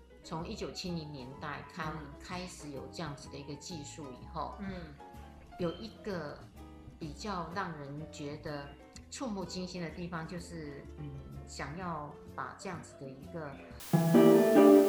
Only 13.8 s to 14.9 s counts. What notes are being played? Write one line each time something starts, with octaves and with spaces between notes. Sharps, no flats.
E3
A#3 E4 G4 D5
A3
D4 G4 D5